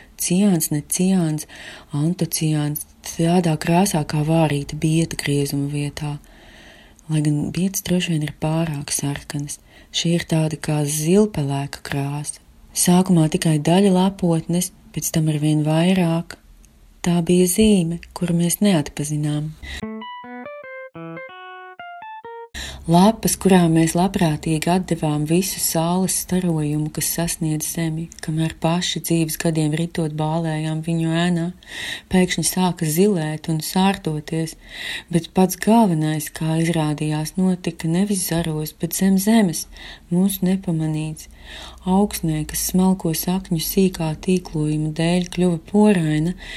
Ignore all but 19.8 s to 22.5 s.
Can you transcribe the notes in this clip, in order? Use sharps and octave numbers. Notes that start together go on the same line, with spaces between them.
A3
B5
B3
D5
C5
E3
C5
F#4
F5
A5
A#4